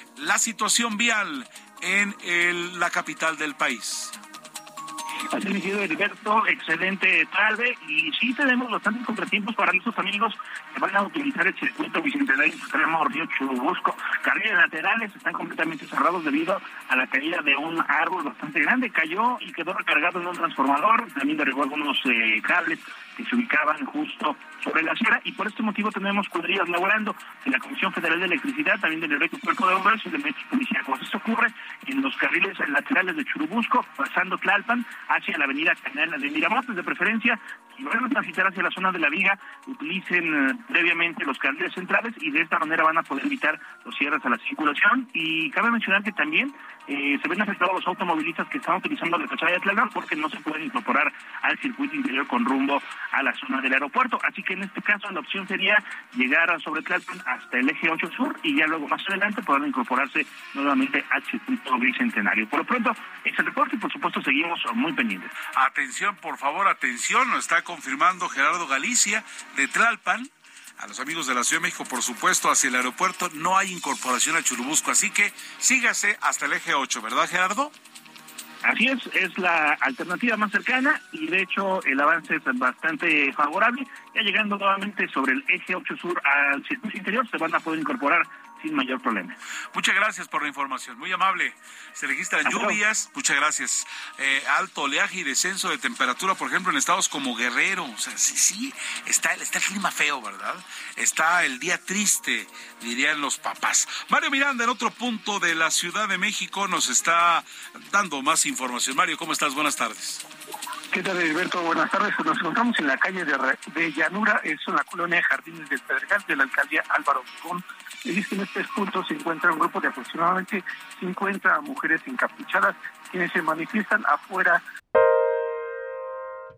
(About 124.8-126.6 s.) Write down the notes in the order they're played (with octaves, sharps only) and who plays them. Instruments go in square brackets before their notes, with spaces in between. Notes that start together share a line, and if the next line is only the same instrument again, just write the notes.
[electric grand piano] A#4 C5 D#5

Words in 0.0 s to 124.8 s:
la situación vial en la capital del país. Así mi querido Heriberto, excelente tarde. Y sí tenemos bastantes contratiempos para nuestros amigos que van a utilizar el circuito bicentenario extremo Río Churubusco. Carriles laterales están completamente cerrados debido a la caída de un árbol bastante grande. Cayó y quedó recargado en un transformador. También derribó algunos eh, cables que se ubicaban justo sobre la sierra y por este motivo tenemos cuadrillas laborando de la Comisión Federal de Electricidad, también del Heroico Cuerpo de Bomberos y de México Policíacos. Esto ocurre en los carriles laterales de Churubusco, pasando Tlalpan hacia la avenida Canal de Miramontes, de preferencia si van a transitar hacia la zona de la viga, utilicen eh, previamente los carriles centrales y de esta manera van a poder evitar los cierres a la circulación. Y cabe mencionar que también eh, se ven afectados los automovilistas que están utilizando la fachada de Tlalpan porque no se pueden incorporar al circuito interior con rumbo a la zona del aeropuerto. Así que en este caso la opción sería llegar sobre Tlalpan hasta el eje 8 sur y ya luego más adelante podrán incorporarse nuevamente al circuito bicentenario. Por lo pronto, es el reporte y por supuesto seguimos muy pendientes. Atención, por favor, atención, nos está confirmando Gerardo Galicia de Tlalpan. A los amigos de la Ciudad de México, por supuesto, hacia el aeropuerto no hay incorporación a Churubusco, así que sígase hasta el eje 8, ¿verdad, Gerardo? Así es, es la alternativa más cercana y de hecho el avance es bastante favorable. Ya llegando nuevamente sobre el eje 8 sur al circuito interior se van a poder incorporar sin mayor problema. Muchas gracias por la información, muy amable. Se registran lluvias, muchas gracias. Eh, alto oleaje y descenso de temperatura, por ejemplo, en estados como Guerrero. O sea, sí, sí, está, está el clima feo, ¿verdad? Está el día triste, dirían los papás. Mario Miranda, en otro punto de la Ciudad de México, nos está dando más información. Mario, ¿cómo estás? Buenas tardes. ¿Qué tal, Alberto? Buenas tardes. Nos encontramos en la calle de, Llanura, es en la colonia Jardines del Pedregal de la alcaldía Álvaro Obregón y dice en este punto se encuentra un grupo de aproximadamente 50 mujeres encapuchadas quienes se manifiestan afuera